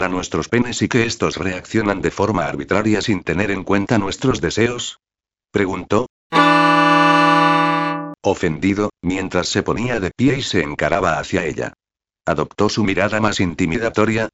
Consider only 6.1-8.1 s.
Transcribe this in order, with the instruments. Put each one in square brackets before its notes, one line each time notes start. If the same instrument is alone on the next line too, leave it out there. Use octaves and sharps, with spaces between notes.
[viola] E3 D4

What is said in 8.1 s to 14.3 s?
ofendido, mientras se ponía de pie y se encaraba hacia ella. Adoptó su mirada más intimidatoria,